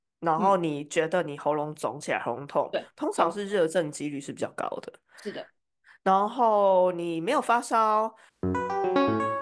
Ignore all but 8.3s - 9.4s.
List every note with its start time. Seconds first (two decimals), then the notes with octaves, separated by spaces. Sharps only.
8.43 F#2
8.55 B4
8.70 G4
8.84 F#3
8.96 C#4
9.08 A2
9.20 C#5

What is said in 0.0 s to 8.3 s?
然后嗯，你觉得你喉咙肿起来，喉咙痛，对，通常是热症几率是比较高的。是的，然后你没有发烧，